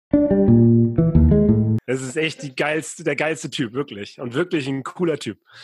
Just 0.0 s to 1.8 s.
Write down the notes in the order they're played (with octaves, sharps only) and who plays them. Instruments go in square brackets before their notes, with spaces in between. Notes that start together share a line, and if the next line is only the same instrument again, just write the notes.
[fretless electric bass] D4
G3
A#2
E3
D#2
G#3
A2